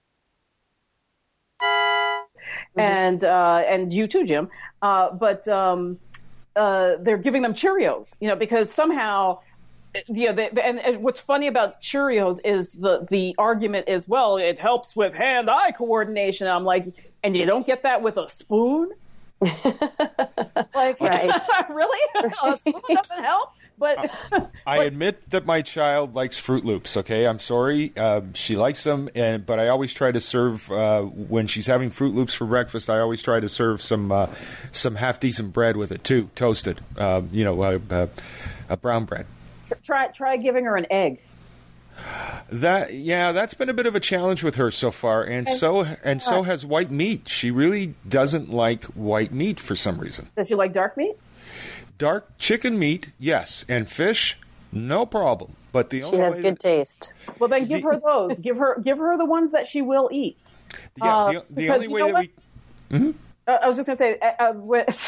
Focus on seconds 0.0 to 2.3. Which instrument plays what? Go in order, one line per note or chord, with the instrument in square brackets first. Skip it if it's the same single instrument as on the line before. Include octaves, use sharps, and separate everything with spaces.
[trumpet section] G#4 F5 B5